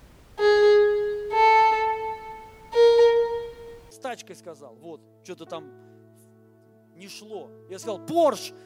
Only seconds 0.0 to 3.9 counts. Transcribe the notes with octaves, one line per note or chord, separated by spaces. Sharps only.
G#4
A4
A#4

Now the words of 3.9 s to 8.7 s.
с тачкой сказал, вот, что-то там не шло. Я сказал, Порш,